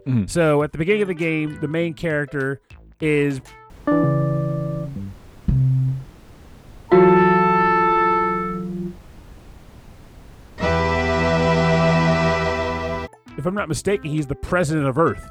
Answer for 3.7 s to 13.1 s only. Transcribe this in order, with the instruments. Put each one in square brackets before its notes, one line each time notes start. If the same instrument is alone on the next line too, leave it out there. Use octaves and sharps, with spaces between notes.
[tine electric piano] E3 D5 [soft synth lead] D4
[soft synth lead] C#3
G2
[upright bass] C3
[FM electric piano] E3 F#3 F4 [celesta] F#4 [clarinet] A4 [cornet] A5
[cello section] E2 G4 B4 E5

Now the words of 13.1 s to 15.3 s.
if I'm not mistaken, he's the president of Earth.